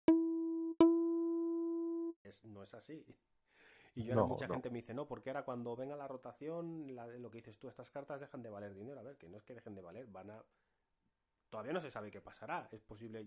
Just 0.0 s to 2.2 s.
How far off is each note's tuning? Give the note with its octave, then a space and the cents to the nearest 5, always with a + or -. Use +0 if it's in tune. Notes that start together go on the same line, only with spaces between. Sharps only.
E4 -5
E4 +25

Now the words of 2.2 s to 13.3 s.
es, no es así. Y yo mucha gente me dice, no, porque ahora cuando venga la rotación, lo que dices tú, estas cartas dejan de valer dinero. A ver, que no es que dejen de valer, van a... Todavía no se sabe qué pasará. Es posible,